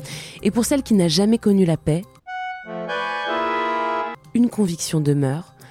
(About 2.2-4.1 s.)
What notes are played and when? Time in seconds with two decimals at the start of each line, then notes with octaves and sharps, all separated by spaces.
2.28 F#5
2.65 F3 A3
2.88 B4 D5 G#5 C#6 G6
3.28 A#3 E4 F4 G#4 E5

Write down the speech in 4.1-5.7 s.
une conviction demeure